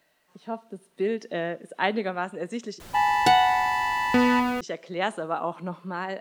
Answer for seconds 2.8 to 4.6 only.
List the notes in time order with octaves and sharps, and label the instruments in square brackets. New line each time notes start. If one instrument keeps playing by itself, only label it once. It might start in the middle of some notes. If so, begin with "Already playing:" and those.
[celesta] G#5 [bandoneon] A5 B5
[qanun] F#5
[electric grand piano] B3